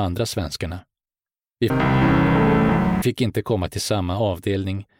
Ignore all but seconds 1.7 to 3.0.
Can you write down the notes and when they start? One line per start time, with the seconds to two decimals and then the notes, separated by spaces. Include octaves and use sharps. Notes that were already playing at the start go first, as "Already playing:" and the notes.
Already playing: C3 D#3
1.80 C2
2.01 E2 C#4
2.25 D#3
2.35 A3 A4
2.47 A3
2.69 F#2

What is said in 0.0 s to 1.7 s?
andra svenskarna. Vi